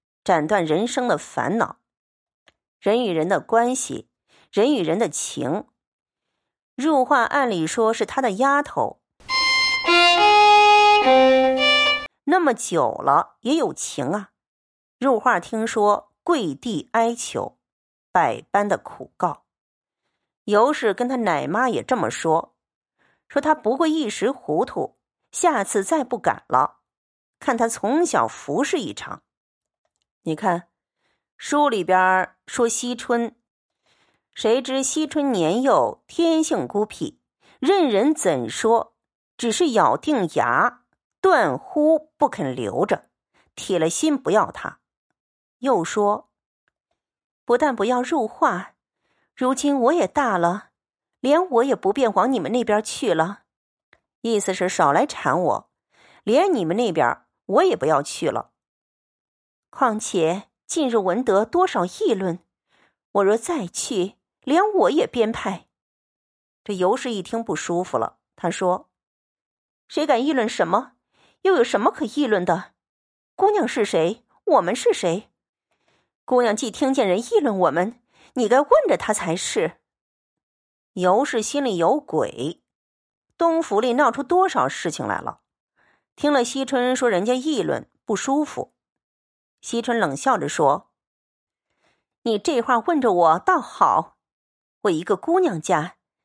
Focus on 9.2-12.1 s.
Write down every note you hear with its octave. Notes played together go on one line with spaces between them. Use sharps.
C6
F4
G#4
C4
D5